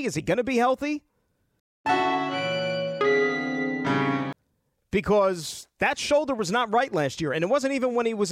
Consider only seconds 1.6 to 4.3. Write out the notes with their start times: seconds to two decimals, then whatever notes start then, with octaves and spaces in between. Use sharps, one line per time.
1.86 D3 C#4 E4 F#4 E5 A5
2.30 A#2 E3 C#5 F#6 D7
3.01 E2 D3 C4 G#4 F5 B6
3.85 C#3 G3 D#4 C#5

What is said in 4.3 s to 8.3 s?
Because that shoulder was not right last year, and it wasn't even when he was